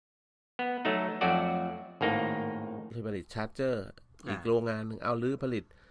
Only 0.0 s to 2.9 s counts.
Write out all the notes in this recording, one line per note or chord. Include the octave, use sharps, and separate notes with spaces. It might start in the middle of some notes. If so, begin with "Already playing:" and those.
B3
F#3 A3 D#4
F2 F#3 A3 F#4 D5
G#1 A2 A#3 D#4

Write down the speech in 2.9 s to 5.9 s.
ผลิต charger อีกโรงงานหนึ่งเอาหรือผลิต